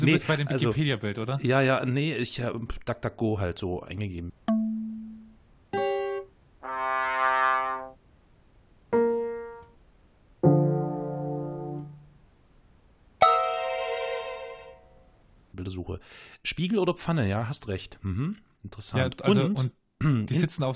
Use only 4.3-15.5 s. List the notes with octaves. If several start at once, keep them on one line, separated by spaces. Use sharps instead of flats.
A3
G4 C#5
C3
A#3
D3 F3
A#4 C5 E5 F#5 D#6 E6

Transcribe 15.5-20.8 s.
Bildersuche. Spiegel oder Pfanne, ja, hast recht. Mhm. Interessant. Ja, also, und, und die sitzen auf